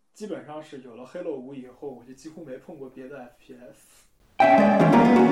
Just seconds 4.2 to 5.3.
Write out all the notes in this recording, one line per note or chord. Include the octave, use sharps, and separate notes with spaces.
C#4 E5 G5
G#3 D5
E3 G3 C#4 F4
E2 E3 A#3 B3 F4 A#5
B3
C#4 F#4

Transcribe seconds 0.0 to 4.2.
基本上是有了 Halo 五以后，我就几乎没碰过别的 FPS。